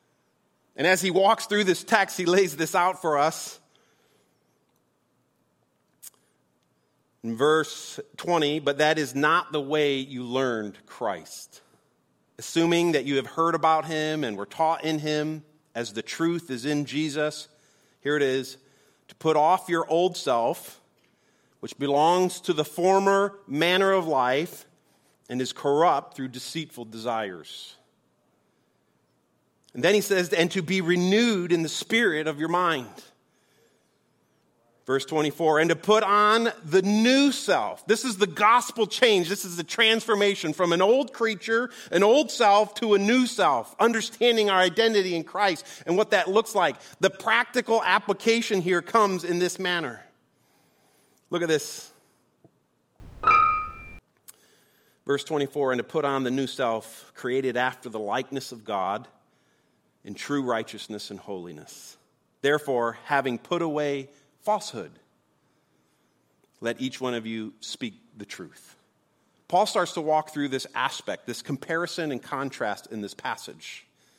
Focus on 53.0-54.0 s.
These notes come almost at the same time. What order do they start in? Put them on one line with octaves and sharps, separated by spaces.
D#6 E6 D7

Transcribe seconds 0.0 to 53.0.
And as he walks through this text, he lays this out for us. In verse 20, but that is not the way you learned Christ. Assuming that you have heard about him and were taught in him as the truth is in Jesus, here it is to put off your old self, which belongs to the former manner of life and is corrupt through deceitful desires. And then he says, and to be renewed in the spirit of your mind Verse 24, and to put on the new self. This is the gospel change. This is the transformation from an old creature, an old self, to a new self, understanding our identity in Christ and what that looks like. The practical application here comes in this manner. Look at this.